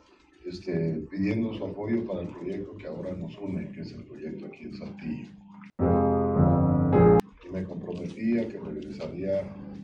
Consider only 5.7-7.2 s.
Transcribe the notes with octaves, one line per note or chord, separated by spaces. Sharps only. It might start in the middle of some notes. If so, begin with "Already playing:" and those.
F2 C3 F3 G#3
G1 F2 D3
A#1 A#2 F3 G#3 G#4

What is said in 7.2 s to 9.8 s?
Y me comprometía que regresaría